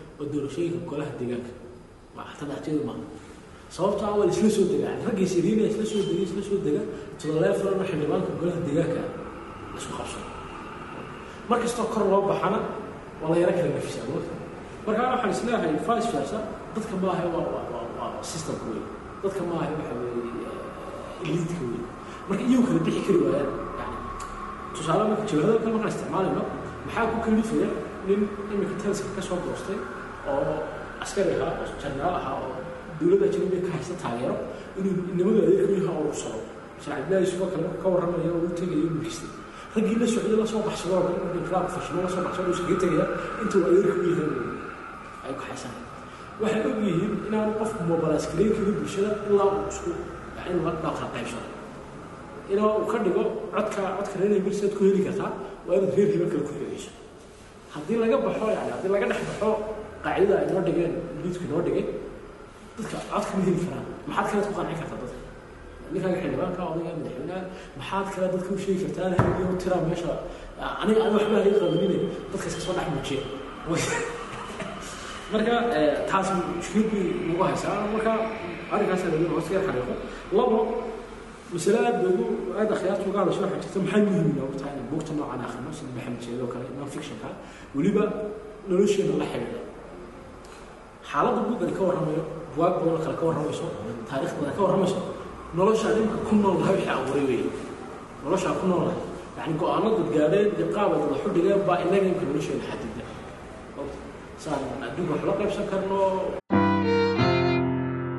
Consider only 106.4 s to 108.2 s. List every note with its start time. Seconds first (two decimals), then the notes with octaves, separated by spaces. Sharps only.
106.50 G2 E3 G3 B4
106.85 A#4
107.18 F2 C3 F3 F4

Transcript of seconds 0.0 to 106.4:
oo doorashooyinka golaha deegaanka. Madaxtooyada maaha sababto ah waa isla soo degaan raggii siriina isla soo dega isla soo dega toddobaaleefalana xildhibaanka golaha deegaanka isku qabsado mar kor loo baxana waa la yaro kala nafisaa markaa waxaan is leeyahay vice versa dadka maaha waa systemka wey dadka maaha waxa weeye eliitka wey marka iyagu kala bixi kari waayaan yani tusaale marka jabhada kale markaan isticmaalayno maxaa ku kalifaya nin imika taliska ka soo doostay oo askari ahaa oo jarnaal ahaa oo dowladda ajnabiga ka haysta taageero inuu nimadu adeerku yaha oo ursado sheekh oo kale marka ka warramaya oo u tegayo mulkista raggii la socday la soo baxsado oo dhan inqilaab fashimo la soo baxsado iskaga tegaya intuu adeerku u yahay ay ku xaysan waxay og yihiin inaan qofku karin bulshada ilaa uu isku in la dhaqan qaybsado inaa uu ka dhigo codka codka reer hebelsaad ku heli kartaa waa inaad reer hebel kale ku helayso haddii laga baxo yani haddii laga dhex baxo qaacidada ay noo dhigeen liidku noo dhigay dadka codka ma heli karaan. Maxaad kale ku qancin kartaa dadka ninkaaga xildhibaanka odayga madaxweynaha maxaad kale dadka u sheegi kartaa hadiyo tiraa meesha? Aniga ani waxba haga qabanine dadka iska soo dhex muujiya. Marka taas mushkilad bay nagu haysaa marka arrinkaasa lagu hoos yar xariiqo. Labo masale aad bay ugu aad akhyaarta uga hadasho waxaa jirta maxay muhiim inoogu tahay inaan buugta noocan akhrino sida maxamed jeedo kale non fictionka weliba nolosheena la xidhiidha xaaladda buuggani ka warramayo buwaag badan kale ka warramayso taariikh badan ka warramayso noloshaa dhimka ku nool lahay wixii abuuray weeye. Noloshaa ku nool lahay yani go'aanada gaadheen iyo qaabad waxu dhigeen baa inaga imka nolosheena xadida saan adduunka wax la qaybsan karno